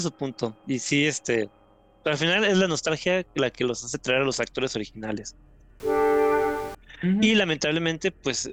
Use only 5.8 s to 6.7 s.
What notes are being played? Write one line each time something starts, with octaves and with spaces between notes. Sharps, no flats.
D4 G4 A4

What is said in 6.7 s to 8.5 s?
Y lamentablemente, pues